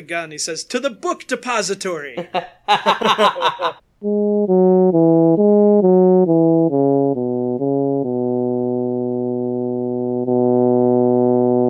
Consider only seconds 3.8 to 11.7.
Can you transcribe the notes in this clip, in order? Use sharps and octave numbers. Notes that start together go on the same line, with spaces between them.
G#3
F#3
E3
G#3
F#3
E3
C#3
B2
C#3
B2
B2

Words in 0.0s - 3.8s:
gun. He says, "To the book depository."